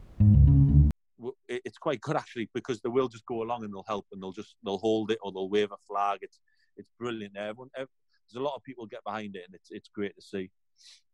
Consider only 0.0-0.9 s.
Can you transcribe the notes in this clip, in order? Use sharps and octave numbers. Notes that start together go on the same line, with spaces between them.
G#2
C#2
C#3
D2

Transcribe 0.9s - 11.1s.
it's quite good actually because they will just go along and they'll help and they'll just they'll hold it or they'll wave a flag. It's it's brilliant. Everyone, there's a lot of people get behind it, and it's it's great to see.